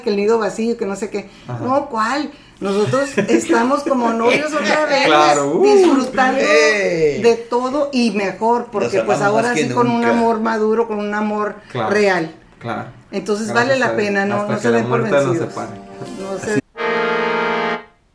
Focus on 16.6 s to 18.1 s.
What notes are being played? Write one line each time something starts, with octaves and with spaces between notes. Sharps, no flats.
F3 A3 A#3 D#4 G#4 A#4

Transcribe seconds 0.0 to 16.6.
que el nido vacío, que no sé qué. Ajá. No, ¿cuál? Nosotros estamos como novios otra vez, Claro, uh. disfrutando ¡Ey! de todo y mejor, porque pues ahora sí con un amor maduro, con un amor Claro. real. Claro. Entonces Gracias vale la pena, no, Hasta no que se la den por vencidos. No se Así